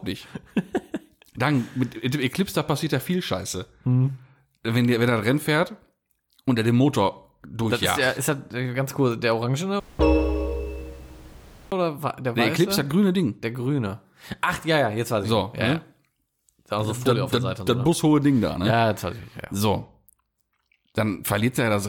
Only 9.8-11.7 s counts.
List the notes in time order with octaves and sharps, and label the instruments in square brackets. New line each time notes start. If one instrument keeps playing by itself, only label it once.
[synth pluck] C2 D#4 G#4 A#4 C#5 E7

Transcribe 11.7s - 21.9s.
oder der der weiße? Eclipse hat grüne Ding. der grüne. Ach, ja, ja, jetzt weiß ich. So, ja, ne? ja. Ist auch so Folie Das, auf der das, Seite. das so, ne? bushohe Ding da, ne? Ja, jetzt weiß ich. Ja. So. Dann verliert er das